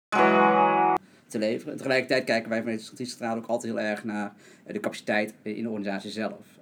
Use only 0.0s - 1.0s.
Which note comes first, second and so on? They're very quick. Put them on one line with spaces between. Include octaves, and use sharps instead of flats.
G#3 F#3 E3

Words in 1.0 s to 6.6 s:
te leveren. En tegelijkertijd kijken wij vanuit de strategische ook altijd heel erg naar eh, de capaciteit in de organisatie zelf.